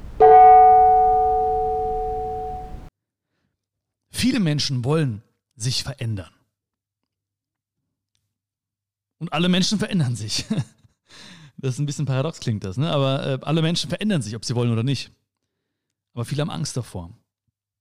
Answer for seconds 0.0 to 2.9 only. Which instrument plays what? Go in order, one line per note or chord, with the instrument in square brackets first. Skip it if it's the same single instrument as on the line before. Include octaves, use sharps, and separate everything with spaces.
[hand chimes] A4 F#5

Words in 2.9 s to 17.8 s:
Viele Menschen wollen sich verändern. Und alle Menschen verändern sich. Das ist ein bisschen paradox klingt das, ne? Aber äh, alle Menschen verändern sich, ob sie wollen oder nicht. Aber viele haben Angst davor.